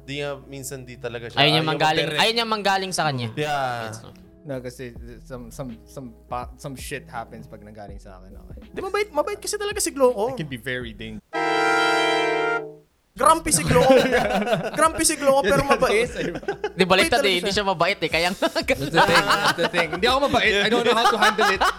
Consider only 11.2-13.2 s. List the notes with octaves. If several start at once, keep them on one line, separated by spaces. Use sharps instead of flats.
D#3 E4 F#4 A4 A#4 E5 F5 G5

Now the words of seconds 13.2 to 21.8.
Grumpy si Gloco. Grumpy si Gloco pero mabait. Di baliktad eh, hindi siya mabait eh. Kaya That's the thing. That's the thing. Hindi ako mabait. I don't know how to handle it.